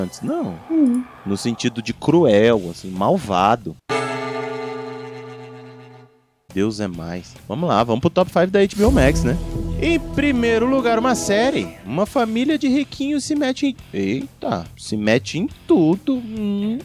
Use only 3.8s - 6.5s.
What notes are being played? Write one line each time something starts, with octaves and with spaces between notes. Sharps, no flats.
B2 G#4 A4